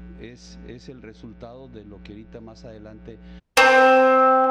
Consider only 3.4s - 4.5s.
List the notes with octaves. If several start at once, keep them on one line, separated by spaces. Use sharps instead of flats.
C4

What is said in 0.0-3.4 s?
es, es, el resultado de lo que ahorita más adelante